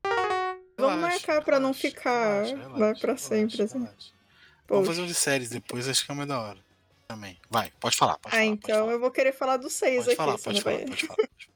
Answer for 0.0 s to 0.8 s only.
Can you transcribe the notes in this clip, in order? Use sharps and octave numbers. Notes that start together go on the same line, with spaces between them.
G4
A#4
F#4
G#4
F#4